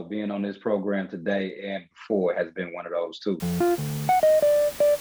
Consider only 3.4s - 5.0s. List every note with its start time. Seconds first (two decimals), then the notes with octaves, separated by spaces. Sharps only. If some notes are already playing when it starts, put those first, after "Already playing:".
3.42 F2
3.60 F4
3.78 D2
4.09 F#5
4.23 D#5
4.42 D5
4.80 D5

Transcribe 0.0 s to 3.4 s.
Being on this program today and before has been one of those too.